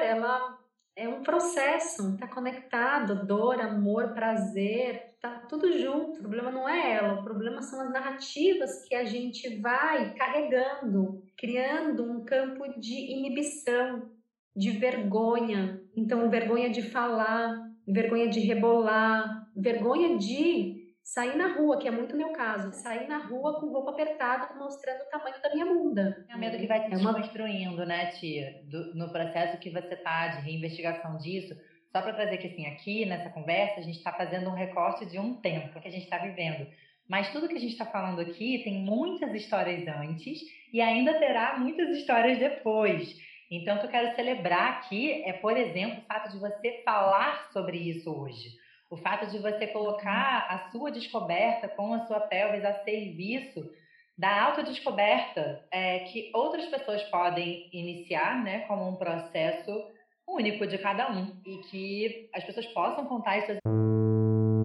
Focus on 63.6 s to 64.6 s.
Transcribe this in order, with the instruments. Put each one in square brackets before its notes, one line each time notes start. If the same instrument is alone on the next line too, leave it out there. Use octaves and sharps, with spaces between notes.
[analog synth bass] A2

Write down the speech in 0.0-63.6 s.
ela é um processo, está conectado, dor, amor, prazer, tá tudo junto. O problema não é ela, o problema são as narrativas que a gente vai carregando, criando um campo de inibição, de vergonha. Então, vergonha de falar, vergonha de rebolar, vergonha de sair na rua, que é muito meu caso, sair na rua com roupa apertada, mostrando o tamanho da minha bunda. É o medo que vai se é uma... construindo, né, tia? Do, no processo que você tá de reinvestigação disso. Só para trazer que, assim, aqui nessa conversa, a gente está fazendo um recorte de um tempo que a gente está vivendo. Mas tudo que a gente está falando aqui tem muitas histórias antes e ainda terá muitas histórias depois. Então, o que eu quero celebrar aqui é, por exemplo, o fato de você falar sobre isso hoje. O fato de você colocar a sua descoberta com a sua pelvis a serviço da autodescoberta é, que outras pessoas podem iniciar, né, como um processo único de cada um e que as pessoas possam contar as suas